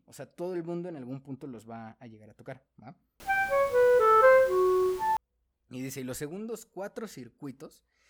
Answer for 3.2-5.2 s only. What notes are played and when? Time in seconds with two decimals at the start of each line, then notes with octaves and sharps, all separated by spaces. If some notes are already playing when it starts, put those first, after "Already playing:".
3.28 G5
3.51 C#5
3.69 B4
4.00 A4
4.22 C5
4.46 F#4
4.99 A5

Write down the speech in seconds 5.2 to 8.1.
Y dice, los segundos cuatro circuitos